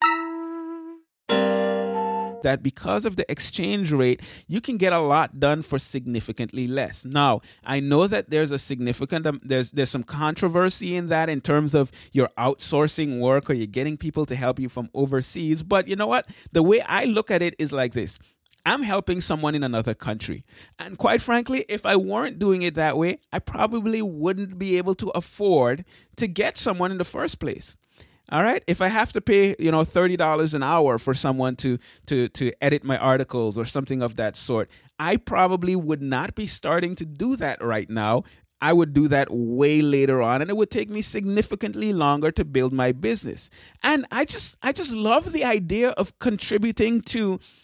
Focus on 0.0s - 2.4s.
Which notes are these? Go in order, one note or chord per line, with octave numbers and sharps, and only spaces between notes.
E4 A#5 E6 B6
G2 C4 A#4 D5 F5
A5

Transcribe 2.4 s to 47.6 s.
that because of the exchange rate, you can get a lot done for significantly less. Now, I know that there's a significant um, there's there's some controversy in that in terms of your outsourcing work or you're getting people to help you from overseas, but you know what? The way I look at it is like this. I'm helping someone in another country. And quite frankly, if I weren't doing it that way, I probably wouldn't be able to afford to get someone in the first place. All right. If I have to pay, you know, thirty dollars an hour for someone to to to edit my articles or something of that sort, I probably would not be starting to do that right now. I would do that way later on and it would take me significantly longer to build my business. And I just I just love the idea of contributing to